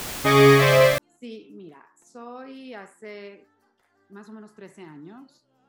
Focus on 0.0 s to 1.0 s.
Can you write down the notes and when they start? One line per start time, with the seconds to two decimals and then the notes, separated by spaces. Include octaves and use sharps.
0.24 C#3 G#4 D#5 C#6 D6
0.58 C5 D5 E5